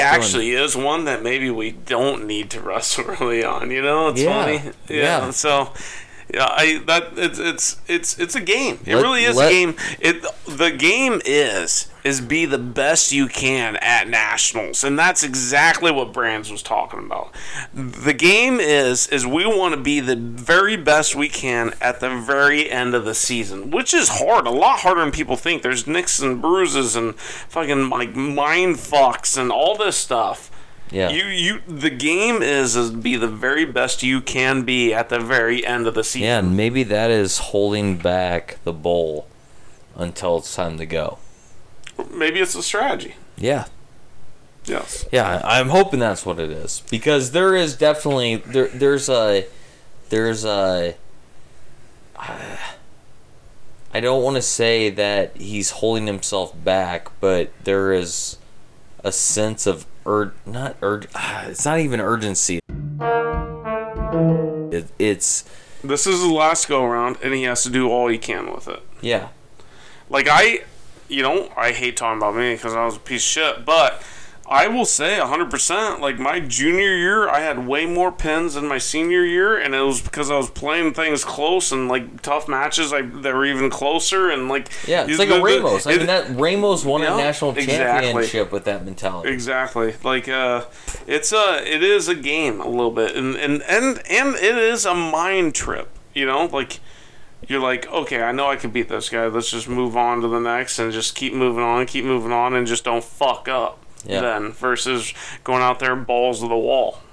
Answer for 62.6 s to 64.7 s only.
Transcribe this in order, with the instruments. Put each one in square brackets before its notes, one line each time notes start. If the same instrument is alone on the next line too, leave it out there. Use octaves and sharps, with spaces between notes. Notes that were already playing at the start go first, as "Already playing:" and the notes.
[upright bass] D3
[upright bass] D#3 [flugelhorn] A#3
[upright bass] D#3
[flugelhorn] A3
[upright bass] D#3 [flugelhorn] A3
[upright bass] E3
D#3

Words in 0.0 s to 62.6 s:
actually is one that maybe we don't need to wrestle early on. You know, it's Yeah, funny. Yeah. yeah. So. Yeah, I that it's it's it's it's a game. It Let- really is let- a game. It the game is is be the best you can at nationals, and that's exactly what Brands was talking about. The game is is we want to be the very best we can at the very end of the season, which is hard, a lot harder than people think. There's nicks and bruises and fucking like mind fucks and all this stuff. Yeah. You you the game is is be the very best you can be at the very end of the season. Yeah, and maybe that is holding back the bowl until it's time to go. Maybe it's a strategy. Yeah. Yes. Yeah, I'm hoping that's what it is because there is definitely there there's a there's a I don't want to say that he's holding himself back, but there is a sense of ur not ur it's not even urgency.